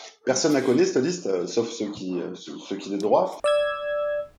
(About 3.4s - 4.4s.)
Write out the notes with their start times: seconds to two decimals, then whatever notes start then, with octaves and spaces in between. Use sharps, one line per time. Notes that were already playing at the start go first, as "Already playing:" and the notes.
3.44 D5 E6 G#6